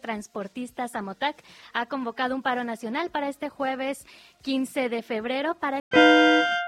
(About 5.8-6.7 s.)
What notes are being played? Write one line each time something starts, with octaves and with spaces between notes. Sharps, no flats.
D#4 B4 F5 G6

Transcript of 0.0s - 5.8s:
Transportistas AMOTAC ha convocado un paro nacional para este jueves 15 de febrero para